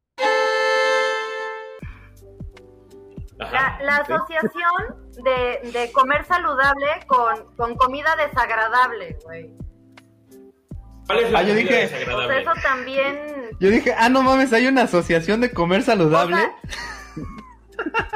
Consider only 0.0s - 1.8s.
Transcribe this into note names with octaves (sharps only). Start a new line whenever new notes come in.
A4 C5